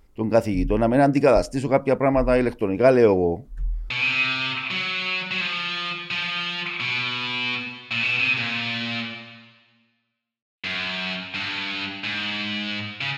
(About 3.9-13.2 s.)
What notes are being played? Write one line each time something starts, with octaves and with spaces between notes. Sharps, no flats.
B2
C3
F#3
F#3
F3
F3
B2
A#2
B2
C3
A#2
F#2
G2
G#2
C#3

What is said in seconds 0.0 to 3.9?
των καθηγητών, να μην αντικαταστήσω κάποια πράγματα ηλεκτρονικά, λέω εγώ,